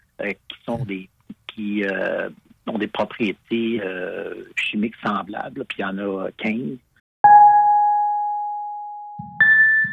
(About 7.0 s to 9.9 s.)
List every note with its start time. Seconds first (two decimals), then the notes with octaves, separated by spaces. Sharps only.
7.24 G#5
9.41 A6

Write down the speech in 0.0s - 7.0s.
euh, qui sont des qui ont des propriétés chimiques semblables, puis il y en a 15,